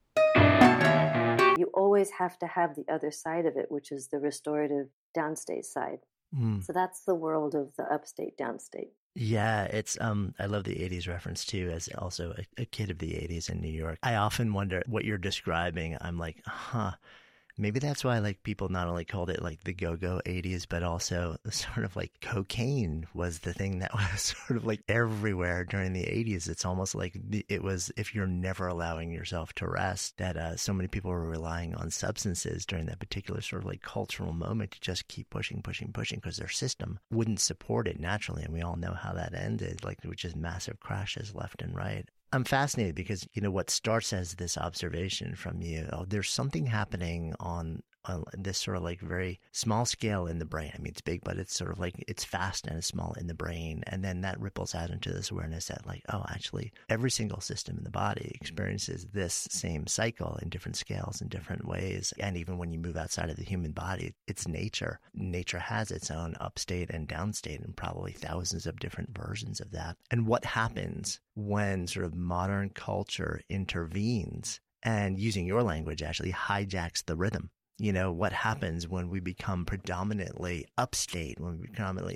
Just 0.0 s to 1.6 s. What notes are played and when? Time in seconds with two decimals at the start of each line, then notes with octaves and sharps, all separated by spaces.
0.17 D#5
0.36 G2 A#2 D4 E4 F#4
0.61 B2 A3 B3 F#4 A5
0.81 D#2 C#5 E5
1.14 A#2
1.39 F#4 G4